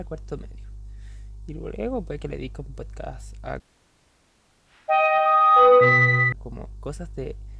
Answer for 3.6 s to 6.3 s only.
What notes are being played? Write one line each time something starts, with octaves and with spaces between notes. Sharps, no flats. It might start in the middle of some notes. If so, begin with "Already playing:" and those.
D#5 G5
D#6
B4
B2 B6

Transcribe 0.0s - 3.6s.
cuarto medio. Y luego puede que le dedique un podcast a